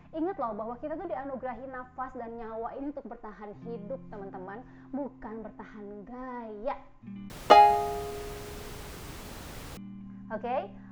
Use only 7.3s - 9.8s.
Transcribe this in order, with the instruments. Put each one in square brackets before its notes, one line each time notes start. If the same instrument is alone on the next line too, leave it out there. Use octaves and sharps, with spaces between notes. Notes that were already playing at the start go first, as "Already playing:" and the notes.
[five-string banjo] G#4 D#5 F5 G#5